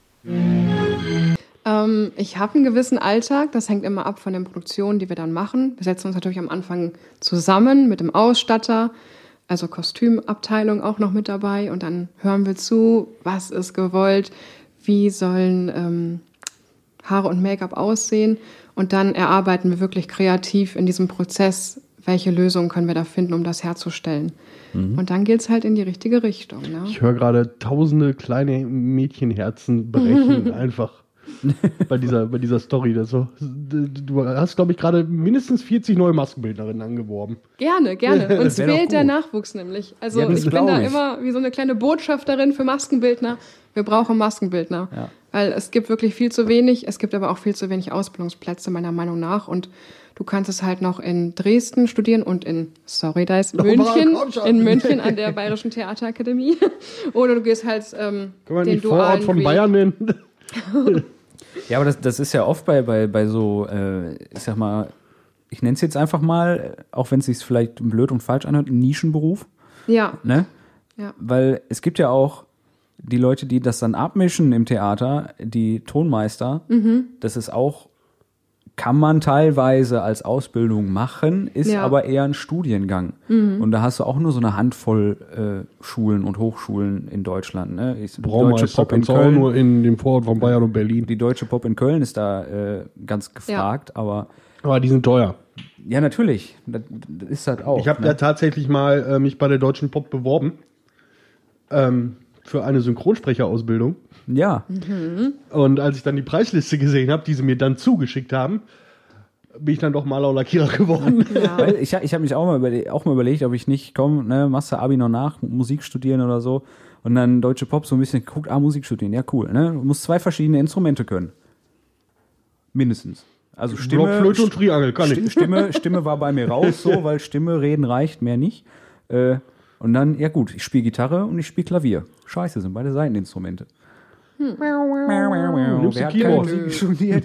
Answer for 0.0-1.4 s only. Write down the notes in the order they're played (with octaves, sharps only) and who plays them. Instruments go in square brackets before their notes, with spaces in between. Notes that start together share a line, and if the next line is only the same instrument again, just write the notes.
[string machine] A#2 F3
F#2 G#4 G#6
E3 G6 C7